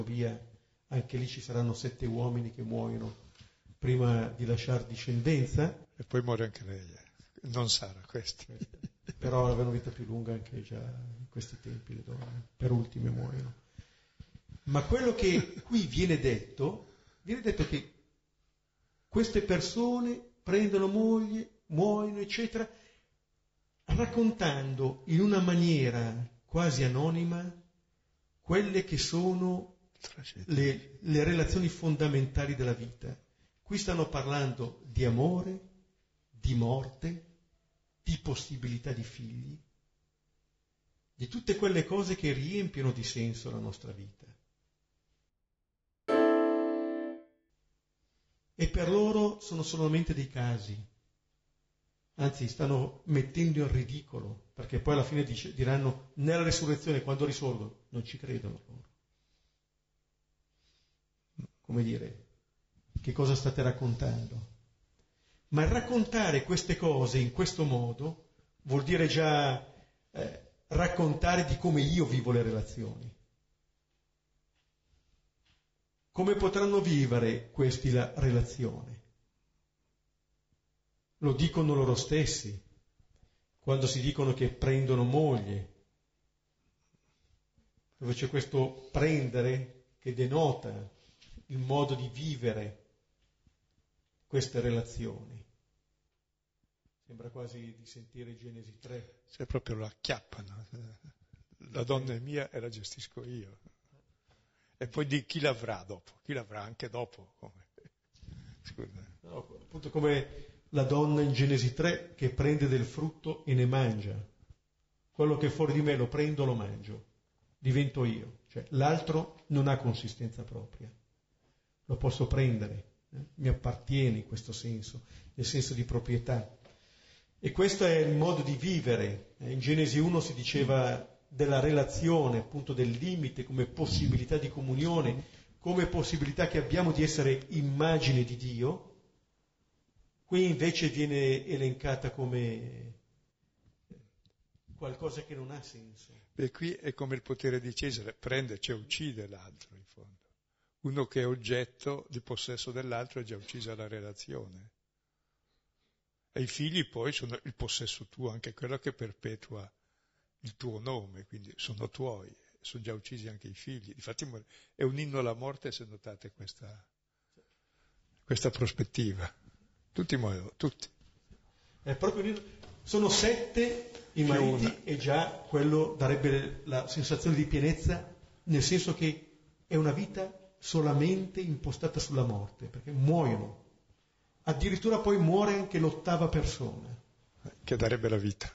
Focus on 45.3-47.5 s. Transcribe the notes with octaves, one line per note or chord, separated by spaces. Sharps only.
C4 D4 E4 A4